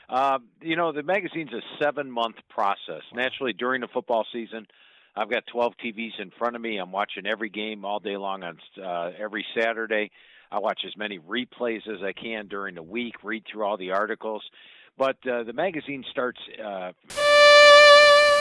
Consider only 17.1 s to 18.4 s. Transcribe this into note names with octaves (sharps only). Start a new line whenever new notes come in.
D5